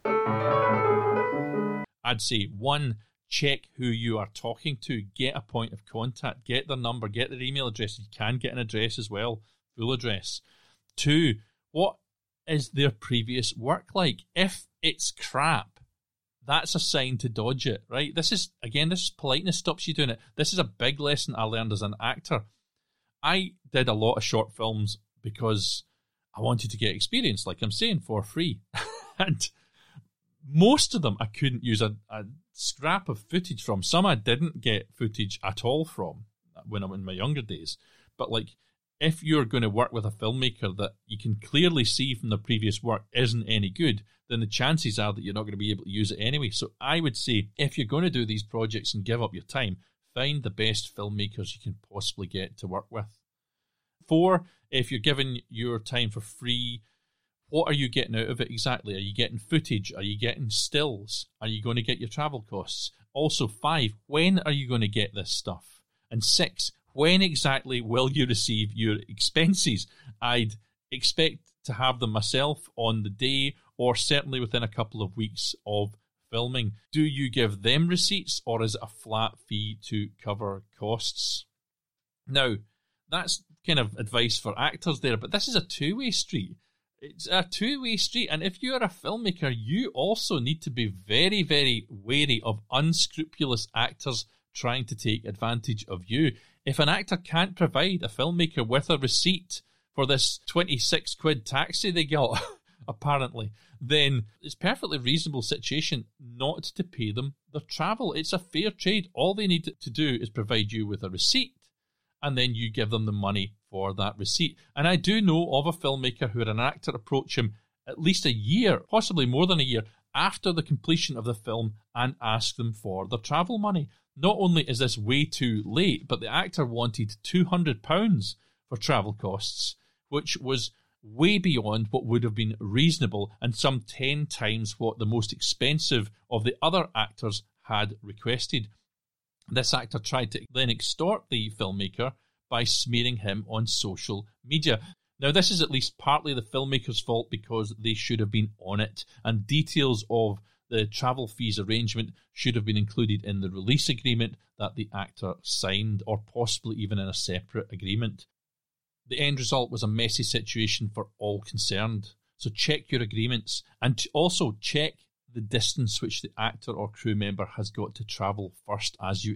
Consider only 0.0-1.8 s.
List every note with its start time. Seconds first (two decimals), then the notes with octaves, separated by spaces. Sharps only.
0.05 A3 A4
0.26 A2
0.40 D5
0.47 A2 C#5
0.62 B4
0.69 A2 A4
0.84 G#4
0.90 A3
1.01 G#4
1.11 A3 B4
1.32 D3
1.53 G#3